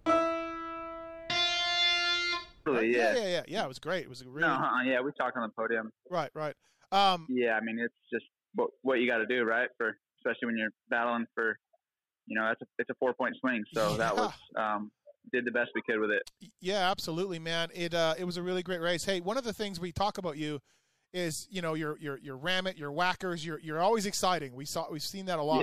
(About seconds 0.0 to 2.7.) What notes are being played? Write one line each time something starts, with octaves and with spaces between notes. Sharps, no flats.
E4 E5
F4